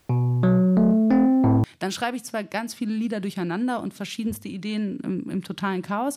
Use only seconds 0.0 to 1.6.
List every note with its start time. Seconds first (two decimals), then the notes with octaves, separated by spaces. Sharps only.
0.09 B2
0.43 F#3
0.77 A3
1.11 C4
1.44 A2